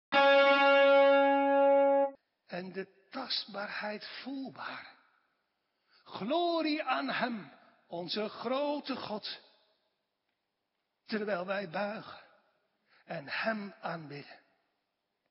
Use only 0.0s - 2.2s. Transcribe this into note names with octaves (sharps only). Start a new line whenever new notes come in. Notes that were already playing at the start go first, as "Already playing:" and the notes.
C#4 C#5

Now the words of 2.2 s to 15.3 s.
en de tastbaarheid voelbaar. Glorie aan Hem, onze grote God, terwijl wij buigen en Hem aanbidden.